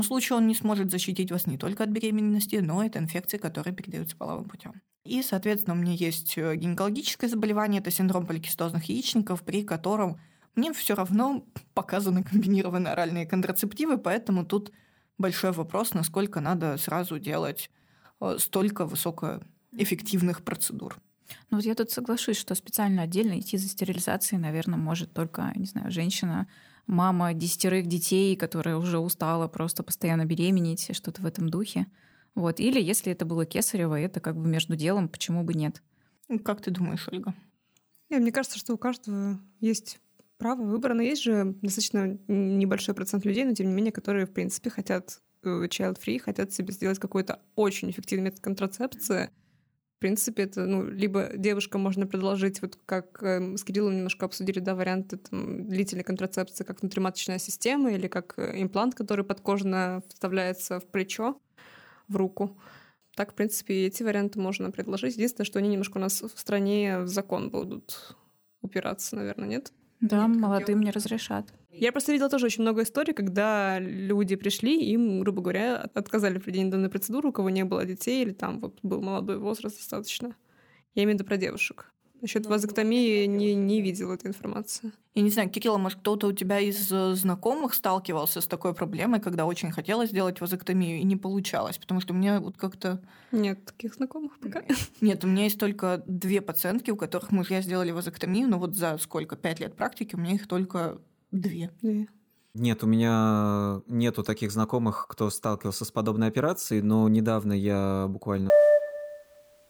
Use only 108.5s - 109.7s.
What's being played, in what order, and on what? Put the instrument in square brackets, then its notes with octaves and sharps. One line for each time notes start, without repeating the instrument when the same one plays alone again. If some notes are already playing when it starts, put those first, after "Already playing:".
Already playing: [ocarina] D5